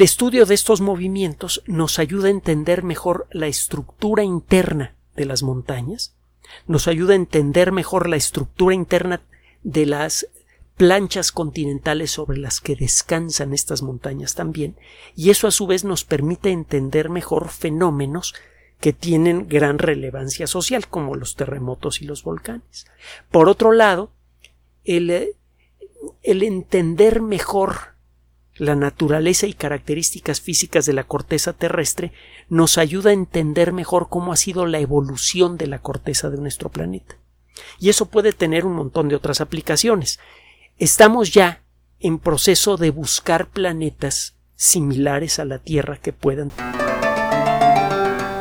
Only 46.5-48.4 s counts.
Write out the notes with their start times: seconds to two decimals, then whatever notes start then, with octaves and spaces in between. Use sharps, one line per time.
46.58 B2
46.73 B2
46.79 D5
46.87 A3 C5
47.02 A3 D5
47.16 A3 D5
47.31 D3 E5
47.46 A3 F5
47.61 D3 F5
47.76 G3 G5
47.90 G3
48.05 B2
48.19 G3